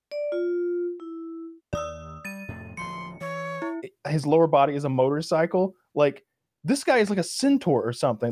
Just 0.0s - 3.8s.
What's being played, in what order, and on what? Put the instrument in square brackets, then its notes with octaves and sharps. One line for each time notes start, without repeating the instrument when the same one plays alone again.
[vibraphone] D5
F4
E4
[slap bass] D#2 [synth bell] D5 D#6 E6
[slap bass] G3 [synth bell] A6 D#7
[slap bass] F2 A2 C3
[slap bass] D1 F3 [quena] C6 [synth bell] C#7
[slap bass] E3 [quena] C#5
[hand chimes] E4